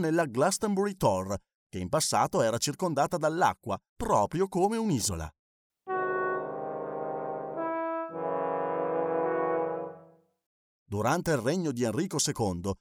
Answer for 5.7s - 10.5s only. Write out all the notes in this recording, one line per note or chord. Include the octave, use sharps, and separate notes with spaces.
C#2 C3 D#3 F#4
E4
F#2 C#3 E3
F#4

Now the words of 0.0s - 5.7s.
nella Glastonbury Tor, che in passato era circondata dall'acqua, proprio come un'isola.